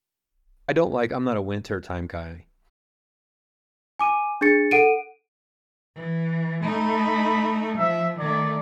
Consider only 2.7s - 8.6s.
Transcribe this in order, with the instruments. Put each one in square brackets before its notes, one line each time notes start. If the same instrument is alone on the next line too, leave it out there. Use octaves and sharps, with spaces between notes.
[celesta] G#5 D6 D#7
D4 G#4 A6 C#7
A4 F#5 D7 D#7
[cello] E3
[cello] A3 D#4 [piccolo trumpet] B5
[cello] F3 [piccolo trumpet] E5
[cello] D#3 A3 [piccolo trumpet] D5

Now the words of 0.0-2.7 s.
I don't like. I'm not a winter time guy,